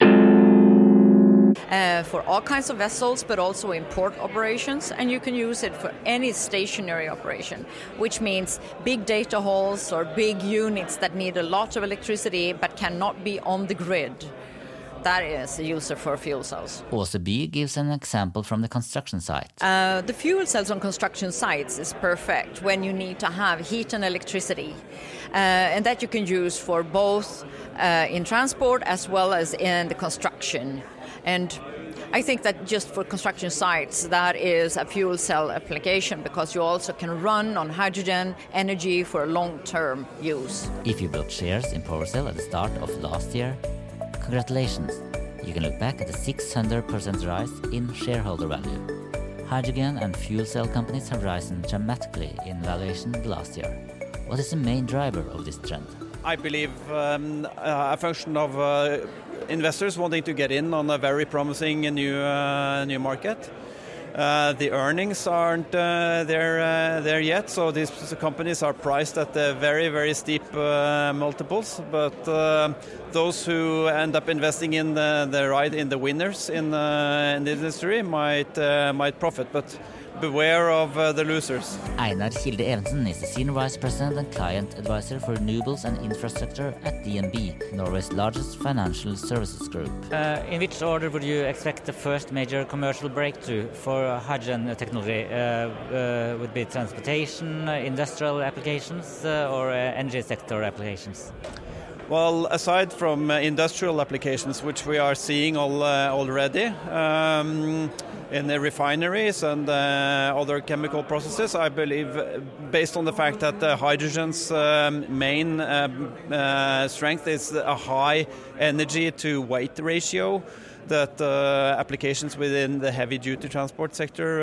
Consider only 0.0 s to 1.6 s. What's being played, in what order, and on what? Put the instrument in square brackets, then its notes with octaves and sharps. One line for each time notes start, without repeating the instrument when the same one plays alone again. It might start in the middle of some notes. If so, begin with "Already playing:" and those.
[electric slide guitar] F#3 G#3 C4 F4 F#4 A4